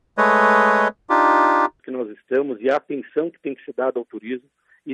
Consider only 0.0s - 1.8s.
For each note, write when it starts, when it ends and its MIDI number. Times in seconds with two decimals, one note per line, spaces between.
0.18 0.88 56
0.18 0.88 57
0.18 0.88 71
0.18 0.88 73
0.18 0.88 75
1.10 1.66 62
1.10 1.66 63
1.10 1.66 65
1.10 1.66 67